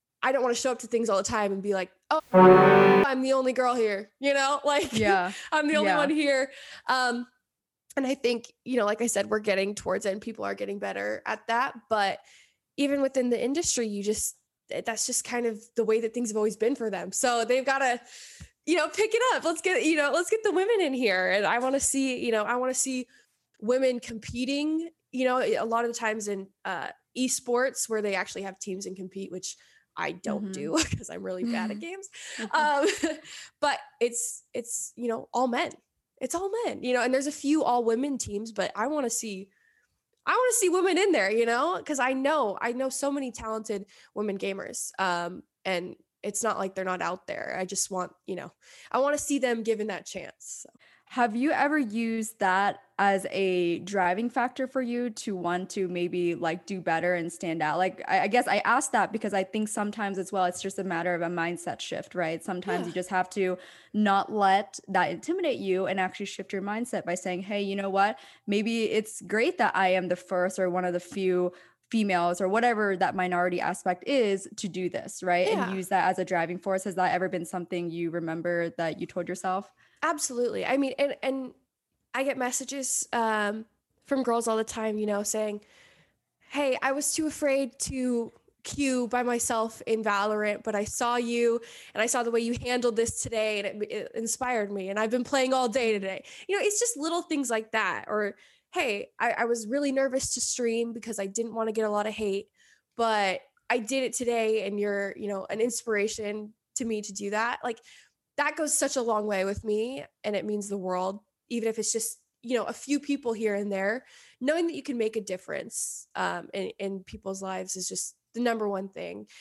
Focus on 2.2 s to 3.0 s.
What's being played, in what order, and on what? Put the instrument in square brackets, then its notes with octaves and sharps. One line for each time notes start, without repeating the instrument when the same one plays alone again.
[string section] D3 G3 B3 [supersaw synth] F#3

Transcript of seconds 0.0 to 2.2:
I don't want to show up to things all the time and be like, oh,